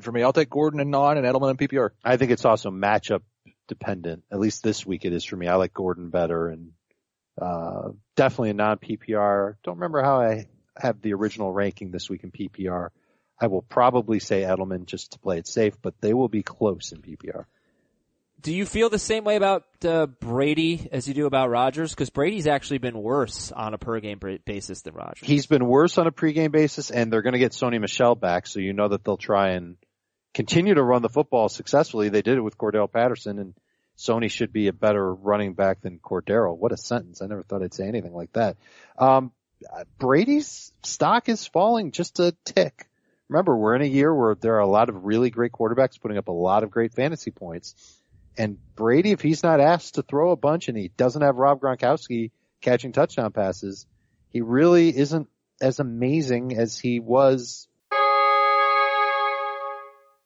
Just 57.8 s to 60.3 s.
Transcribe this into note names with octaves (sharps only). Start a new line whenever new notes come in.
G#4 C#5